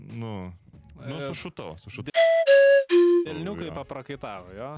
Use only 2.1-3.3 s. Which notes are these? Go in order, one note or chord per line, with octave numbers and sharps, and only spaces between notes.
E5
C#5
F4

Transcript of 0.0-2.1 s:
nu, nu, e, sušutau, sušutau.